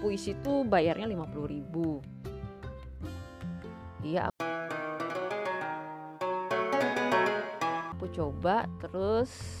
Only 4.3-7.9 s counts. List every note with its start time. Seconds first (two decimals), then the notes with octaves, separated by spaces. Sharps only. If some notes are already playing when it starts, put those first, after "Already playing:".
4.40 E3
4.70 D#3
5.00 E3
5.10 E3
5.15 F#3
5.31 G#3
5.45 F#3
5.61 D#3
6.21 F#3
6.51 F#3 A3
6.72 C#4
6.80 G#3 B3
6.96 G#3 B3
7.11 F#3 A3
7.26 G#3
7.61 E3